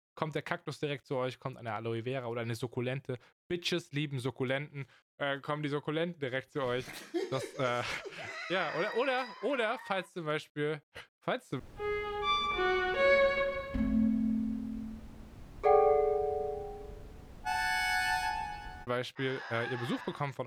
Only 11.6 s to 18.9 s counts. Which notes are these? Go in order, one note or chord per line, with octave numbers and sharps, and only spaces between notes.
G#4
D6
F#4
C#5
A3 C4
G#4 A4 D5 F#5 G5
F#5 G#5 A5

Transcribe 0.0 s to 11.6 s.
kommt der Kaktus direkt zu euch, kommt eine Aloe Vera oder eine Sukkulente. Bitches lieben Sukkulenten, äh, kommen die Sukkulenten direkt zu euch. Das, äh, ja, oder, oder, oder, falls zum Beispiel, falls zum